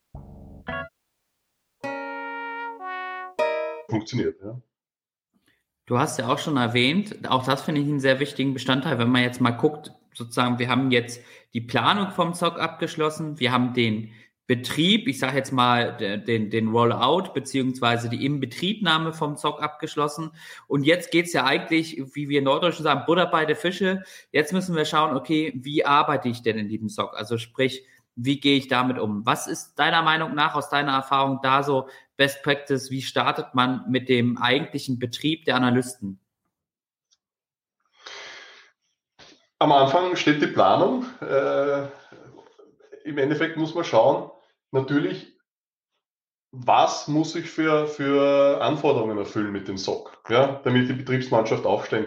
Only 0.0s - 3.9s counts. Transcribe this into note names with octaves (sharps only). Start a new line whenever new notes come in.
F#1 C#2 D3
E2 D3 B3 C4 C#5 E5 F6
C#4 A#4
F#4
E4 A#4 D#5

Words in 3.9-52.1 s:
funktioniert. Ja. Du hast ja auch schon erwähnt, auch das finde ich einen sehr wichtigen Bestandteil, wenn man jetzt mal guckt, sozusagen, wir haben jetzt die Planung vom ZOC abgeschlossen, wir haben den Betrieb, ich sage jetzt mal den, den Rollout beziehungsweise die Inbetriebnahme vom ZOC abgeschlossen. Und jetzt geht's ja eigentlich, wie wir Norddeutschen sagen, Butter bei der Fische. Jetzt müssen wir schauen, okay, wie arbeite ich denn in diesem ZOC? Also sprich, Wie gehe ich damit um? Was ist deiner Meinung nach, aus deiner Erfahrung da so Best Practice? Wie startet man mit dem eigentlichen Betrieb der Analysten? Am Anfang steht die Planung. Äh, Im Endeffekt muss man schauen, natürlich, was muss ich für, für Anforderungen erfüllen mit dem SOC, ja, damit die Betriebsmannschaft aufstellen